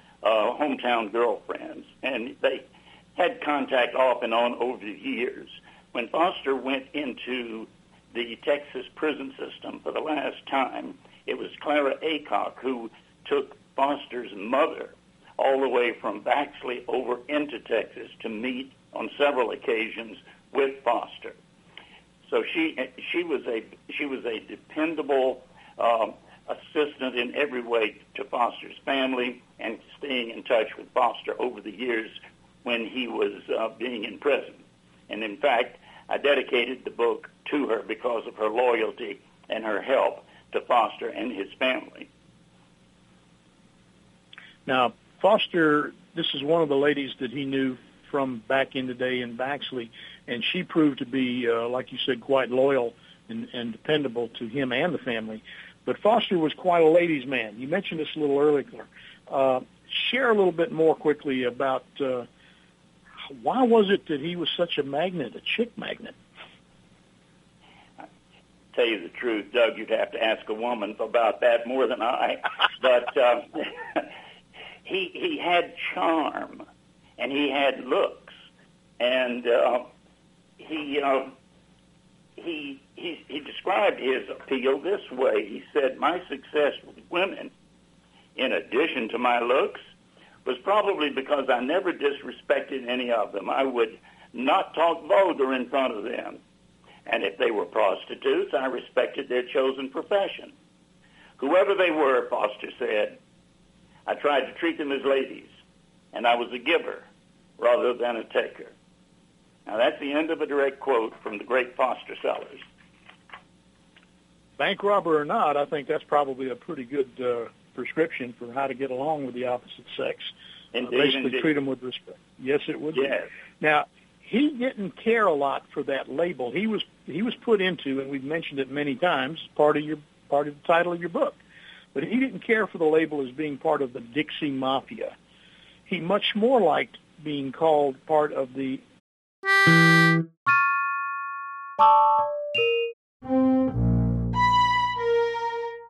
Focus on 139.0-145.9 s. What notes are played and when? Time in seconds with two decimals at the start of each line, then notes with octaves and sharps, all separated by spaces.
139.46 G4
139.67 E3
140.46 C#6 F6 A6 D#7
141.79 D5 A5 C#6 D6 E6
142.19 D5
142.55 A#4 D#7 F7
143.25 C4
143.74 A#1
144.35 B5
144.97 A#4